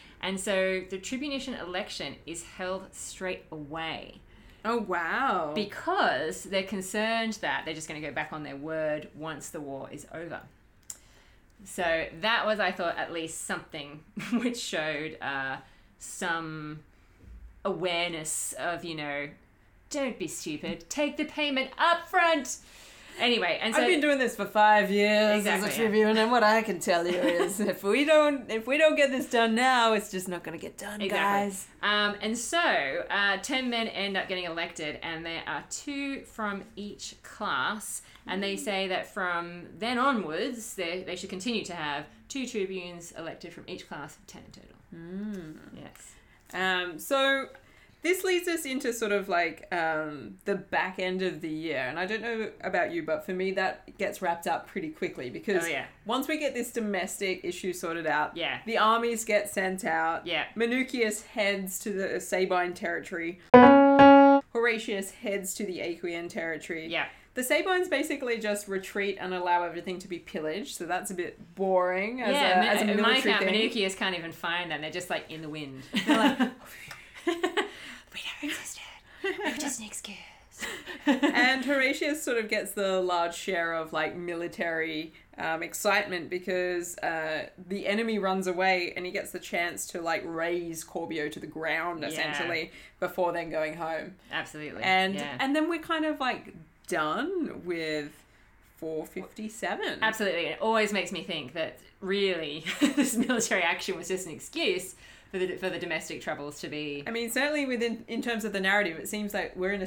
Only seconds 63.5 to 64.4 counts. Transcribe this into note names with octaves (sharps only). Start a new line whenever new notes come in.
B3
C#4
C#4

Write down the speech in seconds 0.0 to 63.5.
And so the tribunician election is held straight away Oh wow! because they're concerned that they're just going to go back on their word once the war is over. So that was, I thought, at least something which showed uh, some awareness of, you know, don't be stupid, take the payment up front. Anyway, and so I've been doing this for five years Exactly, as a tribune, and what I can tell you is, if we don't, if we don't get this done now, it's just not going to get done, Exactly. guys. Um, and so, uh, 10 men end up getting elected, and there are two from each class. And they say that from then onwards, they, they should continue to have two tribunes elected from each class, 10 in total. Hmm. Yes. Um, so this leads us into sort of like um, the back end of the year, and I don't know about you, but for me that gets wrapped up pretty quickly because Oh, yeah. once we get this domestic issue sorted out, Yeah. the armies get sent out. Yeah. Minucius heads to the Sabine territory.